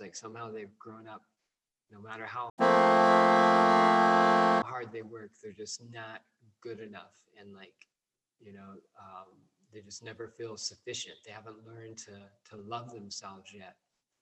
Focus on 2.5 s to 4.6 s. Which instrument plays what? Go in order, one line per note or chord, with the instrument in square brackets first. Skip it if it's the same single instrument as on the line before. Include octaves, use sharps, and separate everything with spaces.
[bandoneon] F3 A3 A#3 C4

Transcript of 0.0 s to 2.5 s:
like somehow they've grown up no matter how